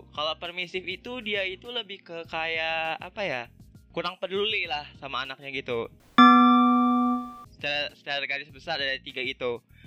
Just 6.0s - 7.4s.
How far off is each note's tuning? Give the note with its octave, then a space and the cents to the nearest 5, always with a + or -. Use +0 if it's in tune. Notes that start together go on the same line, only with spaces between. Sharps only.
B3 +0 D6 +0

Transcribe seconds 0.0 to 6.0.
Kalau permisif itu dia itu lebih ke kayak apa ya? Kurang peduli lah sama anaknya gitu.